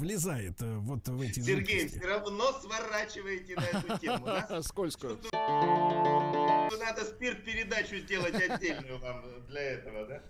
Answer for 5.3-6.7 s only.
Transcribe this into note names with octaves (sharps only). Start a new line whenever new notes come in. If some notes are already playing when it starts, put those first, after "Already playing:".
A3 D5
D3
F3
A3
A3
D3
D3
D3
A3 D#5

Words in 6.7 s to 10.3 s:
Надо спирт-передачу сделать отдельную вам для этого, да?